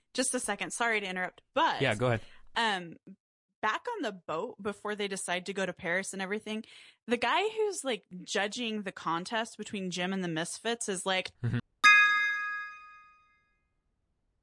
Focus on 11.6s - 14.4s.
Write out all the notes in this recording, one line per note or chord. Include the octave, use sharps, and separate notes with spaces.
D#6 G#6 C7 D#7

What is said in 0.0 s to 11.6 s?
Just a second. Sorry to interrupt, but Yeah, go ahead. um back on the boat before they decide to go to Paris and everything, the guy who's like judging the contest between Jem and the Misfits is like, Mhm.